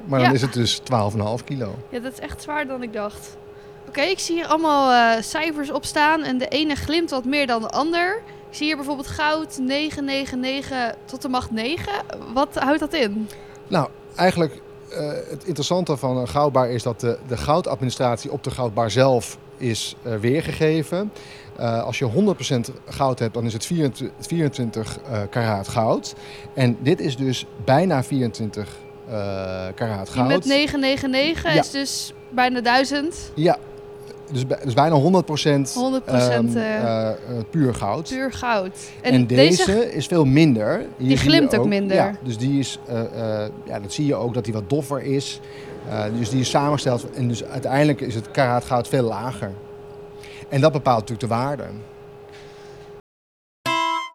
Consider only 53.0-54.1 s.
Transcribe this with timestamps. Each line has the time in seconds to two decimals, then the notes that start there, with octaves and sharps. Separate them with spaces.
53.66 E4 C6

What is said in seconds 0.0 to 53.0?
Maar dan is het dus 12,5 kilo. Ja, dat is echt zwaarder dan ik dacht. Oké, ik zie hier allemaal eh, cijfers op staan en de ene glimt wat meer dan de ander. Ik zie hier bijvoorbeeld goud 999 tot de macht 9. Wat houdt dat in? Nou, eigenlijk eh, het interessante van een goudbaar is dat de, de goudadministratie op de goudbaar zelf is eh, weergegeven. Eh, als je 100% goud hebt, dan is het 24, 24 eh, karaat goud. En dit is dus bijna 24 eh karaat Die goud. met 999 Ja. is dus bijna 1000. Ja, dus, dus bijna 100%, 100% ehm, eh, eh, eh, puur goud. Puur goud. En, deze, is veel minder. Hier Die glimt ook minder. Ja, dus die is, ja, dat zie je ook dat die wat doffer is. Dus die is samengesteld en dus uiteindelijk is het karaat goud veel lager. En dat bepaalt natuurlijk de waarde.